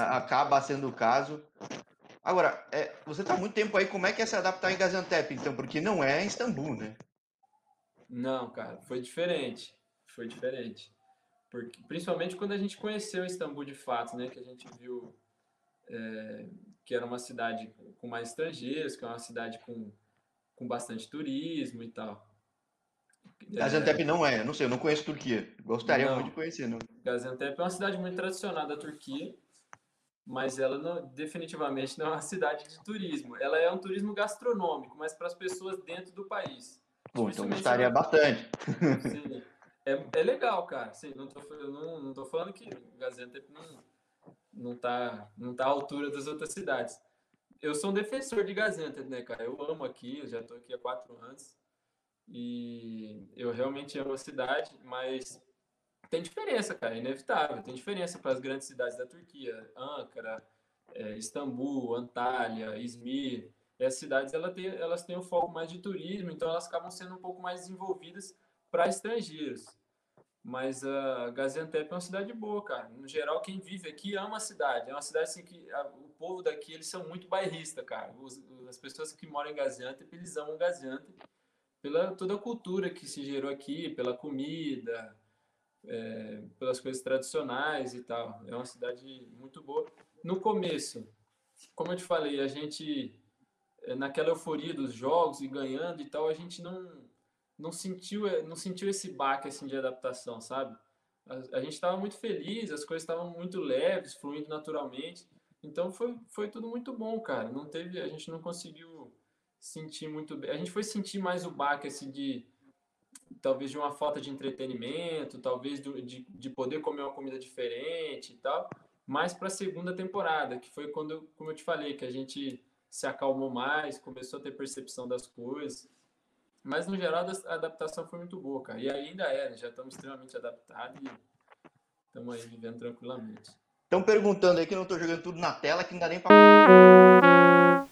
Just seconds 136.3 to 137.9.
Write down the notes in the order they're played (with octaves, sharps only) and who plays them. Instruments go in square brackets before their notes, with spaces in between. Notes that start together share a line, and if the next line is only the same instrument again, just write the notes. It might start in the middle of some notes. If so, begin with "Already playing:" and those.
Already playing: [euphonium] G#3 [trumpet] D#4
[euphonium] F#3 [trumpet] B3
[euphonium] F3 [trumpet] C#4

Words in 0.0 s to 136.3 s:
acaba sendo o caso. Agora, é, você está muito tempo aí, como é que é se adaptar em Gaziantep, então? Porque não é em Istambul, né? Não, cara, foi diferente. Foi diferente. Porque, principalmente quando a gente conheceu Istambul de fato, né? Que a gente viu é, que era uma cidade com mais estrangeiros, que é uma cidade com, com bastante turismo e tal. Gaziantep é... não é, não sei, eu não conheço Turquia. Gostaria não. muito de conhecer, não. Gaziantep é uma cidade muito tradicional da Turquia, mas ela não, definitivamente não é uma cidade de turismo. Ela é um turismo gastronômico, mas para as pessoas dentro do país. Bom, então gostaria bastante. Sim, é, é legal, cara. Sim, não tô, não, não tô falando que Gaziantep não, não, tá, não tá à altura das outras cidades. Eu sou um defensor de Gaziantep, né, cara? Eu amo aqui, eu já estou aqui há quatro anos. E eu realmente amo a cidade, mas tem diferença, cara, é inevitável. Tem diferença para as grandes cidades da Turquia, Ankara, é, Istambul, Antalya, Izmir. Essas cidades elas têm, elas têm um foco mais de turismo, então elas acabam sendo um pouco mais desenvolvidas para estrangeiros. Mas a uh, Gaziantep é uma cidade boa, cara. No geral, quem vive aqui ama a cidade. É uma cidade assim que a, o povo daqui eles são muito bairrista, cara. Os, as pessoas que moram em Gaziantep, eles amam Gaziantep pela toda a cultura que se gerou aqui, pela comida, é, pelas coisas tradicionais e tal. É uma cidade muito boa. No começo, como eu te falei, a gente é, naquela euforia dos jogos e ganhando e tal, a gente não não sentiu é, não sentiu esse baque assim de adaptação, sabe? A, a gente estava muito feliz, as coisas estavam muito leves, fluindo naturalmente. Então foi, foi tudo muito bom, cara. Não teve, a gente não conseguiu sentir muito bem. A gente foi sentir mais o baque assim de talvez de uma falta de entretenimento, talvez de, de poder comer uma comida diferente e tal, mais para a segunda temporada, que foi quando, como eu te falei, que a gente se acalmou mais, começou a ter percepção das coisas. Mas no geral a adaptação foi muito boa, cara. E ainda é, né? já estamos extremamente adaptados e estamos aí vivendo tranquilamente. Estão perguntando aí que não estou jogando tudo na tela, que não dá nem para